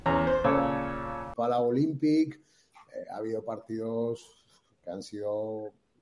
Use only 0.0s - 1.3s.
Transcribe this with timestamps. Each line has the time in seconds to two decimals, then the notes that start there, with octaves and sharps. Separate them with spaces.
0.06 E2 C#4 A#5
0.27 C5
0.44 A#2 C#3 A4 C#5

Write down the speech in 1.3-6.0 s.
Palau Olympic. Eh, ha habido partidos que han sido